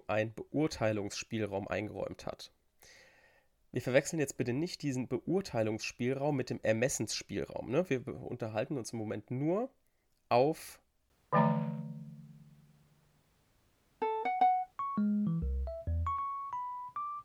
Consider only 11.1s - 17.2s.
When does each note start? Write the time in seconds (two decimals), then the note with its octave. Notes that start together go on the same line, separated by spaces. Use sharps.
11.33 D3 E3 F3 A3 E5 A#5
14.02 A4
14.25 F#5
14.41 F#5
14.79 C#6
14.98 G#3
15.27 E3
15.42 C2
15.67 E5
15.87 E2
16.07 C#6
16.18 C#6
16.53 B5
16.96 D6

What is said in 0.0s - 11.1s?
einen Beurteilungsspielraum eingeräumt hat. Wir verwechseln jetzt bitte nicht diesen Beurteilungsspielraum mit dem Ermessensspielraum. Ne? Wir unterhalten uns im Moment nur auf